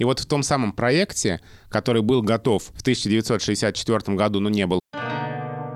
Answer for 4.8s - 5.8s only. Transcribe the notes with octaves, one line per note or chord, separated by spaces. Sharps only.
B2 D3 A#3 D4 D#4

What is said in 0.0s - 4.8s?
И вот в том самом проекте, который был готов в 1964 году, но не был